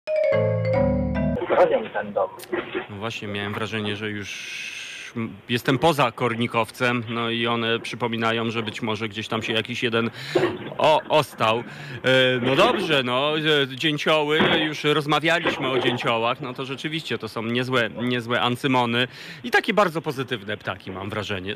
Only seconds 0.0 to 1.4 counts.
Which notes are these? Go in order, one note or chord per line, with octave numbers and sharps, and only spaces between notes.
D#5
D5
C#5
A2 E3 A3 C5
C5
D2 D3 G3 B3 C#5
D#3 G#3 B3 E5